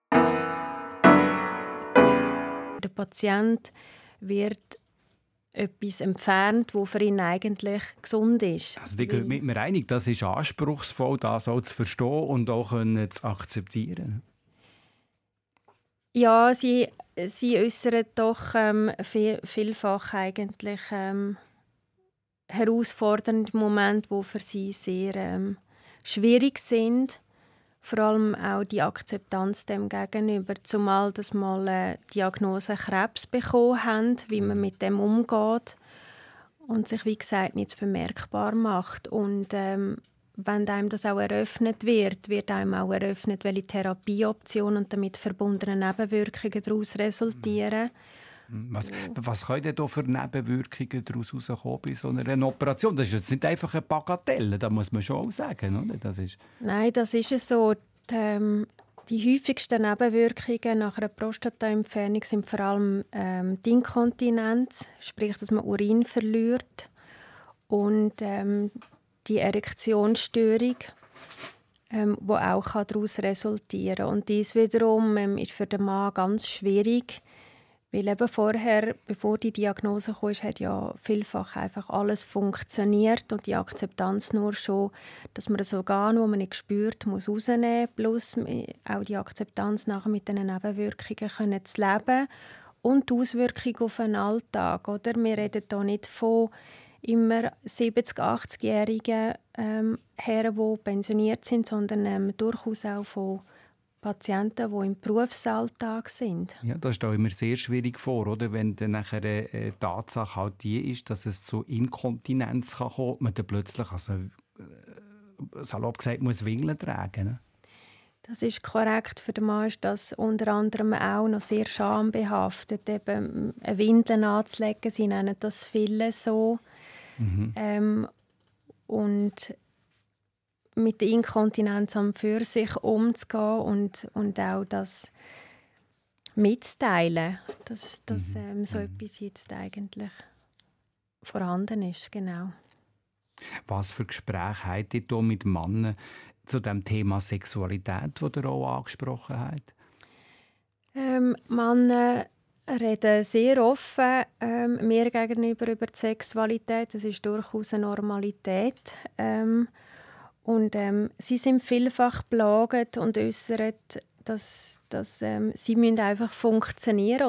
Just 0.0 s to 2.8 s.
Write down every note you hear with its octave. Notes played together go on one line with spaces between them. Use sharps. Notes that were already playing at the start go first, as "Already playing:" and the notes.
F#2 E3 B3
G2 D3 F#3 B3 D4 E5
E2 C#3 G3 B4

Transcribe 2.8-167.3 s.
den Patienten wird etwas entfernt, wo für ihn eigentlich gesund ist. Also die gehen mit mir einig, das ist anspruchsvoll, das auch zu verstehen und auch zu akzeptieren. Ja, sie, sie äußern doch ähm, viel, vielfach eigentlich ähm, herausfordernde Momente, die für sie sehr ähm, schwierig sind vor allem auch die Akzeptanz dem gegenüber, zumal dass mal eine Diagnose Krebs bekommen haben, wie man mhm. mit dem umgeht und sich wie gesagt nicht bemerkbar macht und ähm, wenn einem das auch eröffnet wird, wird einem auch eröffnet, welche Therapieoptionen und damit verbundene Nebenwirkungen daraus resultieren. Mhm. Was, was können da für Nebenwirkungen daraus herauskommen bei so einer Operation? Das ist jetzt nicht einfach eine Bagatelle, da muss man schon auch sagen, oder? Das ist Nein, das ist es so. Die, ähm, die häufigsten Nebenwirkungen nach einer Prostataentfernung sind vor allem ähm, die Inkontinenz, sprich, dass man Urin verliert und ähm, die Erektionsstörung, ähm, wo auch daraus resultieren kann. Und dies wiederum ähm, ist für den Mann ganz schwierig, weil eben vorher, bevor die Diagnose kam, hat ja vielfach einfach alles funktioniert und die Akzeptanz nur schon, dass man das Organ, das man nicht spürt, muss rausnehmen plus auch die Akzeptanz nachher mit den Nebenwirkungen können zu leben und die Auswirkungen auf den Alltag. Oder? Wir reden hier nicht von immer 70-, 80-jährigen ähm, Herren, die pensioniert sind, sondern ähm, durchaus auch von Patienten, die im Berufsalltag sind. Ja, das stelle ich mir sehr schwierig vor, oder? wenn dann nachher eine äh, Tatsache halt die ist, dass es zu Inkontinenz kann kommen man dann plötzlich, also, äh, salopp gesagt, muss Windeln tragen. Ne? Das ist korrekt. Für den Mann ist das unter anderem auch noch sehr schambehaftet, eben eine Windel anzulegen. Sie nennen das viele so. Mhm. Ähm, und mit der Inkontinenz am für sich umzugehen und, und auch das mitzuteilen, dass, dass mhm. ähm, so mhm. etwas jetzt eigentlich vorhanden ist, genau. Was für Gespräche habt ihr mit Männern zu dem Thema Sexualität, das ihr auch angesprochen habt? Ähm, Männer reden sehr offen ähm, mir gegenüber über die Sexualität. Das ist durchaus eine Normalität. Ähm, und ähm, sie sind vielfach belagert und äußern, dass, dass ähm, sie müssen einfach funktionieren